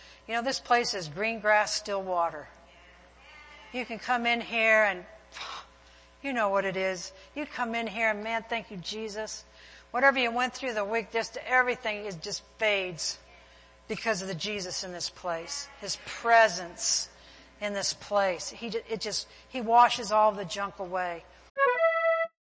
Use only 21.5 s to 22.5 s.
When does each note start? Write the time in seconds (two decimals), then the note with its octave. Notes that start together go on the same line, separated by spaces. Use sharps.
21.58 C#5
21.66 B4
21.75 E5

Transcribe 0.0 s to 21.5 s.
You know, this place is green grass, still water. You can come in here and you know what it is. You come in here and man, thank you Jesus. Whatever you went through the week, just everything is just fades because of the Jesus in this place. His presence in this place. He, it just, He washes all the junk away.